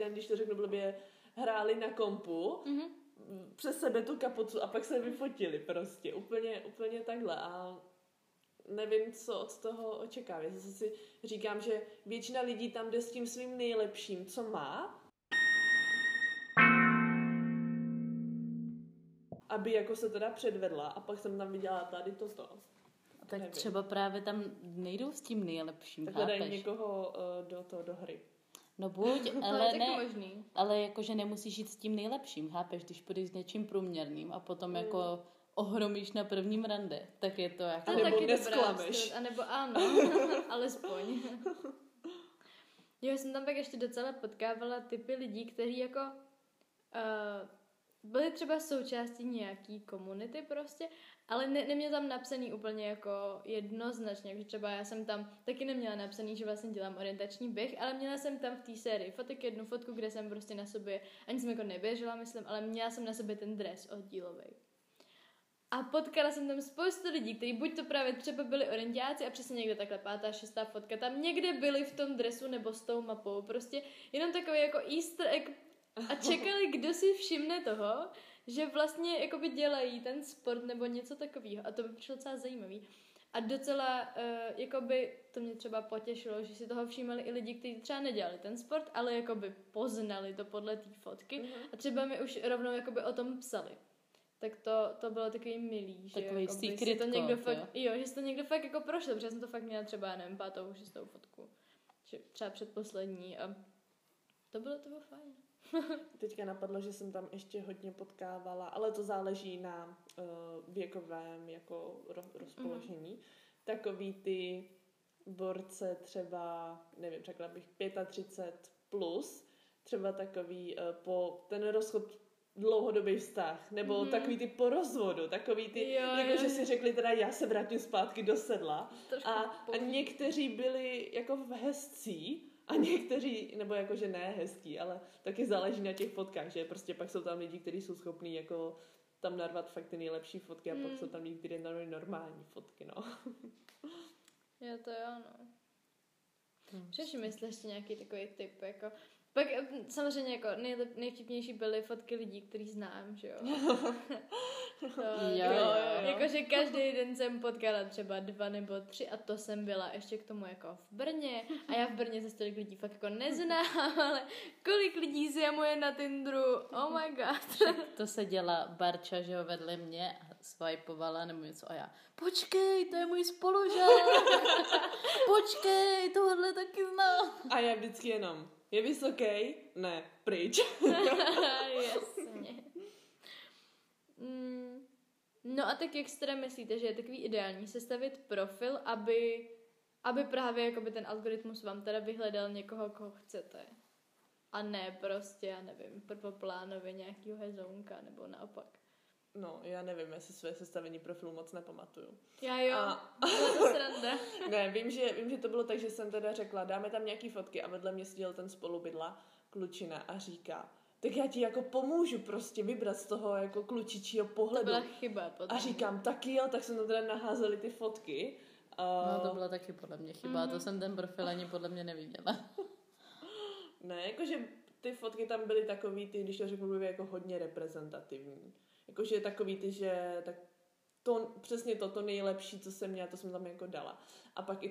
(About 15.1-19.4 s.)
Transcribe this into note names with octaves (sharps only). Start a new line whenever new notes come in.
A#6
E3 A3 A#3 C4 F#4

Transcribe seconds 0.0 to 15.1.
den, když to řeknu blbě, hráli na kompu, Mhm. mm-hmm. Přes sebe tu kapucu a pak se vyfotili prostě, úplně, úplně takhle a nevím, co od toho očekávat. Zase si říkám, že většina lidí tam jde s tím svým nejlepším, co má,